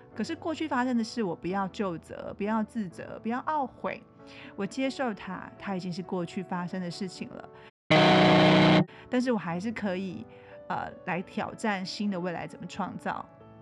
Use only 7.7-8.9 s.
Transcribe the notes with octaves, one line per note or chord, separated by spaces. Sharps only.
D#3 F#3